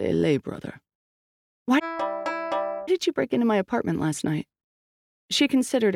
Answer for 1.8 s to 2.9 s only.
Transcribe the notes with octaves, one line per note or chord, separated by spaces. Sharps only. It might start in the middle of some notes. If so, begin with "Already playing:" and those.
Already playing: E4
G3
E4
G3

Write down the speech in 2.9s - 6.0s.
did you break into my apartment last night? She considered